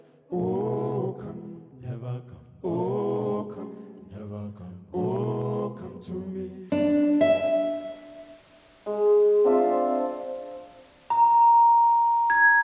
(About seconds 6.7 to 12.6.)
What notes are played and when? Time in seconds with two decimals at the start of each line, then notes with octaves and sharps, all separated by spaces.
6.72 D4
7.21 E5
8.86 G#3
9.44 C4 D4 F4 E5
11.10 A#5
12.30 G#6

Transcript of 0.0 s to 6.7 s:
Oh, come, never come. Oh, come, never come. Oh, come to me.